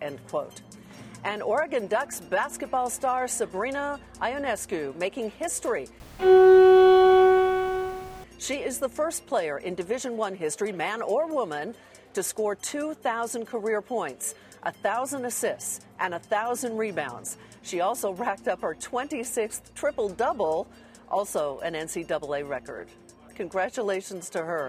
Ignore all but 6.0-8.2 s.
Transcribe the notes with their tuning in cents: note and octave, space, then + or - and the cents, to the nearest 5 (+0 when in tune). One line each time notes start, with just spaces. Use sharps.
F#4 +20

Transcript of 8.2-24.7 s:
She is the first player in Division One history, man or woman, to score 2,000 career points, 1,000 assists, and 1,000 rebounds. She also racked up her 26th triple double also an NCAA record. Congratulations to her.